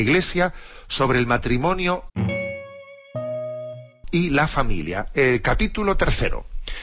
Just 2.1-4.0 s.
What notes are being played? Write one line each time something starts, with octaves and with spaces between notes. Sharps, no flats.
F#2 A2
C#5
B2 D#5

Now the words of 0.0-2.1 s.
Iglesia sobre el matrimonio